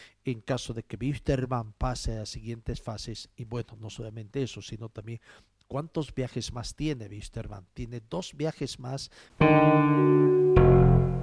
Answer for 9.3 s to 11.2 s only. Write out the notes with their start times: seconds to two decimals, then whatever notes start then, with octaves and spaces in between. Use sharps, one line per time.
9.41 D3 D#3
9.98 F#4
10.56 F1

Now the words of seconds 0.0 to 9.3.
En caso de que Wisterman pase a las siguientes fases, y bueno, no solamente eso, sino también ¿Cuántos viajes más tiene Wisterman? Tiene dos viajes más